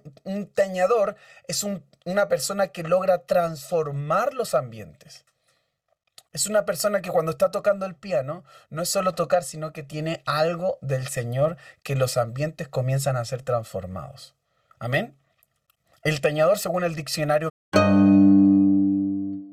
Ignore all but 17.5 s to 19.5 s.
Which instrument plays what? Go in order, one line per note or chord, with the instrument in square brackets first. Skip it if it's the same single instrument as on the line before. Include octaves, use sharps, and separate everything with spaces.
[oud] G2 D#5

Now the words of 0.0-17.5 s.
un es una persona que logra transformar los ambientes. Es una persona que cuando está tocando el piano no es solo tocar, sino que tiene algo del Señor que los ambientes comienzan a ser transformados. Amén. El tañador, según el diccionario